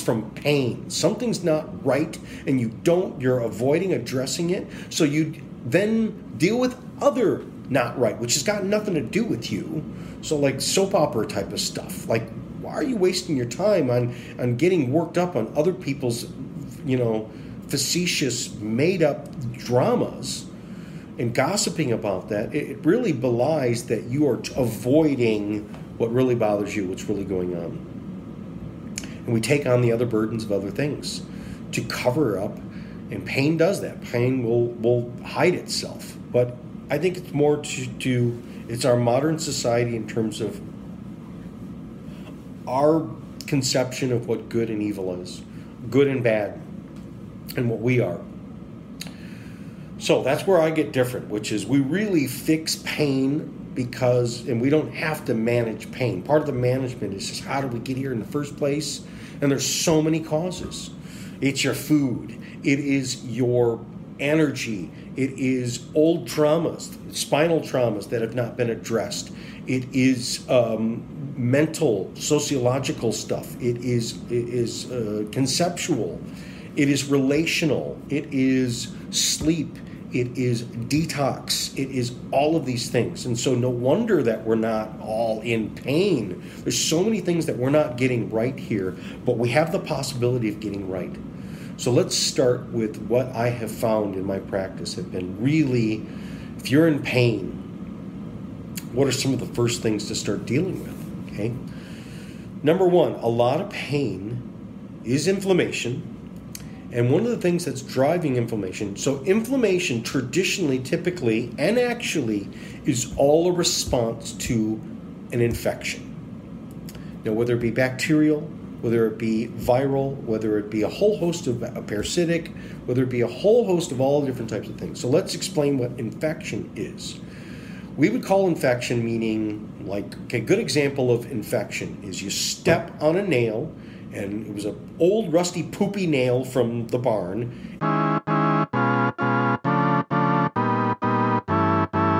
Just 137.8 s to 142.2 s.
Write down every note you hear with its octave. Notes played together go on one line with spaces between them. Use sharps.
D#3 G#3 C#4 E4
D#3 G#3 C#4 E4
B2 G#3 C#4 F4
B2 G#3 C#4 F4
C#3 F3 A3 D4
C#3 F3 A3 D4
A#2 G3 B3 D#4
A#2 G3 B3 D#4
G2 E3 A3 C#4 E4
G2 E3 A3 C#4 E4